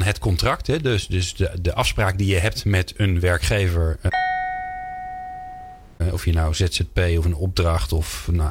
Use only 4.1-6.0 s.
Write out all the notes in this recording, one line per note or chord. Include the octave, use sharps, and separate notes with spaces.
F#5 A#6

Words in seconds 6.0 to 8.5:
of je nou ZZP of een opdracht of een